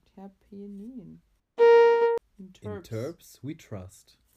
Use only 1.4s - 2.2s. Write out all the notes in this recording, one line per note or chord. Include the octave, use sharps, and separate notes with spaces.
A#4